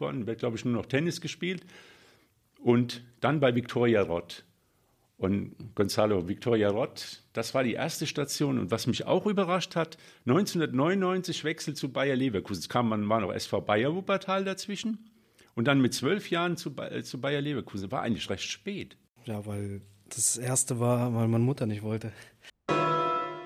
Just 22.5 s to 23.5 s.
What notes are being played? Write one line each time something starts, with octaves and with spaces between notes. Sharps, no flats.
D#3 F4 B4 C#5 E5